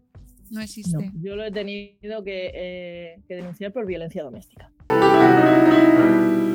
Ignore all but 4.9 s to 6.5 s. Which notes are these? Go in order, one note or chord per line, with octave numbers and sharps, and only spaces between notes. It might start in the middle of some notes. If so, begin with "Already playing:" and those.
Already playing: C3 E3 G3 G4 A4 B4
G4
E4
C3 F#3 F#4
D#4
E4
D#4
E4
B2 G3